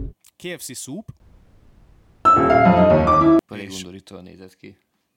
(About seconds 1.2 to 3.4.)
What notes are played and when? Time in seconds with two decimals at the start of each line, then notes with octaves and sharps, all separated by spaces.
2.25 E6
2.36 D#1
2.50 F5
2.65 F2
2.77 D#4
2.90 D#2
3.07 D6
3.21 E4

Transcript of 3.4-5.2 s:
Elég undorítóan nézett ki.